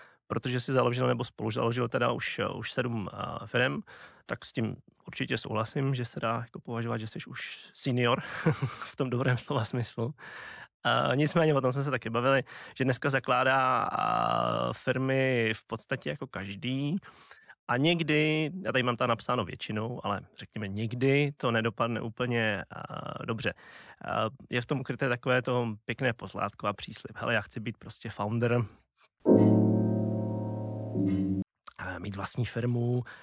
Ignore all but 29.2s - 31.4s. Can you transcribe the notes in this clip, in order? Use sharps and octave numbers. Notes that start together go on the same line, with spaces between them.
A2 F#3 C4 D#4 A4
G1 F#2 F#3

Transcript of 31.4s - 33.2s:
mít vlastní firmu,